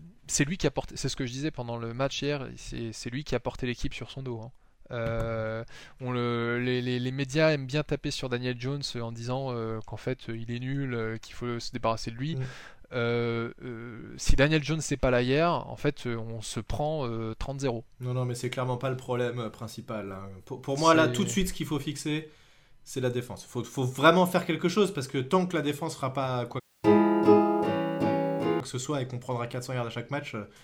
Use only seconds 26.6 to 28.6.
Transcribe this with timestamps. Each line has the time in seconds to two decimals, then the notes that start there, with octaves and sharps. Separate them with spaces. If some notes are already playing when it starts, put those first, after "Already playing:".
26.84 F3 G#3 E4 G#4
27.23 F3 G#3 E4 G#4
27.63 E3 G3 C#4 G4
28.00 E3 G3 C#4 G4
28.40 E3 A#3 F4 G#4